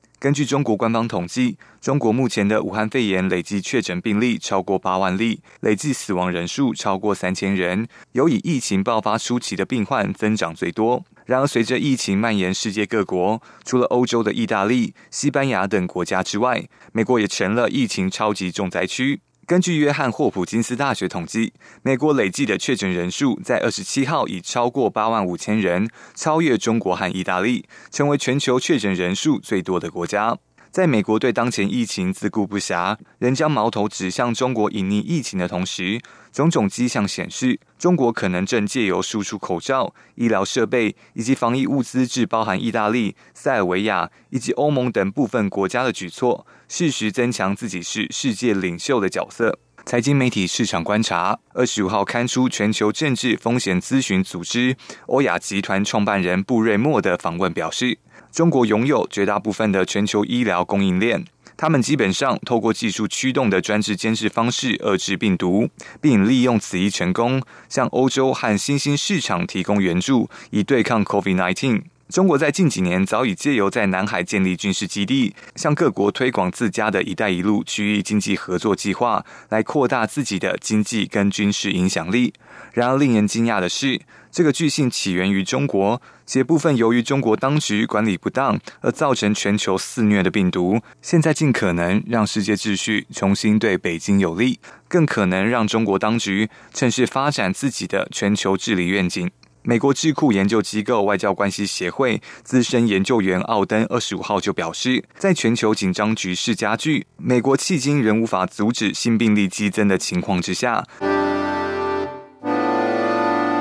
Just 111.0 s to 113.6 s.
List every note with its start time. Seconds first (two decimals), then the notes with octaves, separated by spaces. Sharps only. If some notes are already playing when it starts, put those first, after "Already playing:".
Already playing: F2 C3 G3 D4 G4
112.42 A2 F3 B3 D4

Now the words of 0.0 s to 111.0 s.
根据中国官方统计，中国目前的武汉肺炎累计确诊病例超过八万例，累计死亡人数超过三千人，有以疫情爆发初期的病患增长最多。然而，随着疫情蔓延世界各国，除了欧洲的意大利、西班牙等国家之外，美国也成了疫情超级重灾区。根据约翰霍普金斯大学统计，美国累计的确诊人数在二十七号已超过八万五千人，超越中国和意大利，成为全球确诊人数最多的国家。在美国对当前疫情自顾不暇，仍将矛头指向中国隐匿疫情的同时，种种迹象显示，中国可能正借由输出口罩、医疗设备以及防疫物资至包含意大利、塞尔维亚以及欧盟等部分国家的举措，适时增强自己是世界领袖的角色。财经媒体市场观察二十五号刊出全球政治风险咨询组织欧亚集团创办人布瑞莫的访问表示。中国拥有绝大部分的全球医疗供应链，他们基本上透过技术驱动的专制监视方式遏制病毒，并利用此一成功向欧洲和新兴市场提供援助，以对抗 COVID-19。中国在近几年早已借由在南海建立军事基地，向各国推广自家的一带一路区域经济合作计划，来扩大自己的经济跟军事影响力。然而，令人惊讶的是，这个巨性起源于中国，且部分由于中国当局管理不当而造成全球肆虐的病毒，现在尽可能让世界秩序重新对北京有利，更可能让中国当局趁势发展自己的全球治理愿景。美国智库研究机构外交关系协会资深研究员奥登二十五号就表示，在全球紧张局势加剧、美国迄今仍无法阻止新病例激增的情况之下，